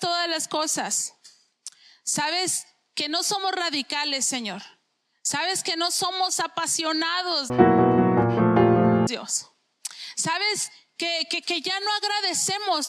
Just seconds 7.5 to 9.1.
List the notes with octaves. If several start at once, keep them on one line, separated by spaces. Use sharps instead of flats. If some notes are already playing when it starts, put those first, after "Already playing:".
Already playing: B2
F#3 A#3 E4 F#4
B2
F#3 A#3
A#2
F3 A3
A#2 F4 G4
F3 A3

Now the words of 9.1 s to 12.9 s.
Dios. Sabes que, que, que, ya no agradecemos